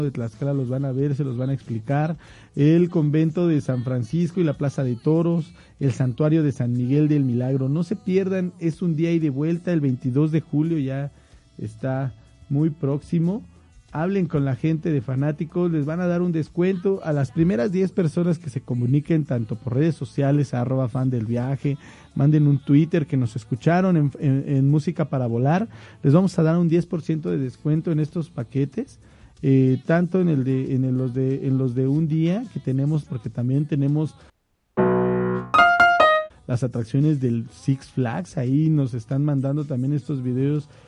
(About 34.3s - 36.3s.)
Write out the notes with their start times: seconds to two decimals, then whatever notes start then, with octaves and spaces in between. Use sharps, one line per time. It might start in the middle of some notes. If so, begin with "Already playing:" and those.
34.77 B1 B2 B3
35.54 D#6
35.58 F5 F6
35.80 F5 F6
36.00 D#5 D#6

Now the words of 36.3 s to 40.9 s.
las atracciones del Six Flags ahí nos están mandando también estos videos